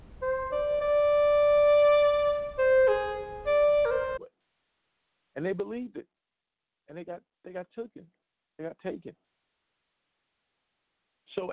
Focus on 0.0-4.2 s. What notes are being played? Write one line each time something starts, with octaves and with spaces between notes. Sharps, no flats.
C5
D5
D5
C5
G#4
D5
A#4
C5